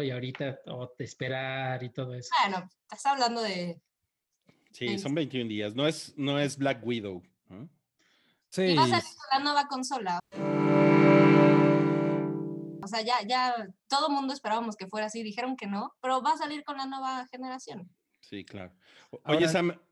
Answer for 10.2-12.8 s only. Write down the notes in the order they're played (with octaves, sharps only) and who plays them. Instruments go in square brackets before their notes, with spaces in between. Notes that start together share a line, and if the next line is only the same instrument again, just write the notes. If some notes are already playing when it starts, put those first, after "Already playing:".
[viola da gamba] D3 E3 G3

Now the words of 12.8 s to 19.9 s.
O sea, ya, ya todo el mundo esperábamos que fuera así. Dijeron que no, pero va a salir con la nueva generación. Sí, claro. Oye, Sam.